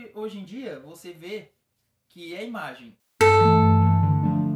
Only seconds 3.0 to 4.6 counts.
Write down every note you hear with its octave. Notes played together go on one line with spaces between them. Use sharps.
G2 A4
E3 A3
G2
E3 A3
D3
F3 A3 D4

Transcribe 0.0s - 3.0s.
hoje em dia, você vê que é imagem.